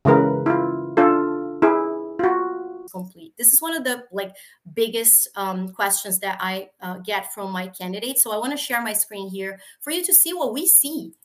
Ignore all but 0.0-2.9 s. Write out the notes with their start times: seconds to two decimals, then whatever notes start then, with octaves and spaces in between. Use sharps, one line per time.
0.05 C#3 E3 G#3 A#4 B4
0.46 E4 F4
0.97 D4 F4 A4
1.62 E4 G#4
2.19 F4 F#4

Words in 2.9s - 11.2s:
complete? This is one of the like biggest um, questions that I uh, get from my candidates. So, I want to share my screen here for you to see what we see